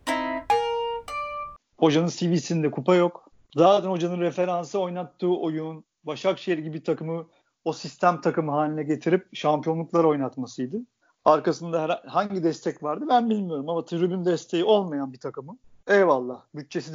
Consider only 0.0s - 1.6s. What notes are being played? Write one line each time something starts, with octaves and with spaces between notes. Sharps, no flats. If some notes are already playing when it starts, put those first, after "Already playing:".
C4 D#4 E4
A#4 G#5
D5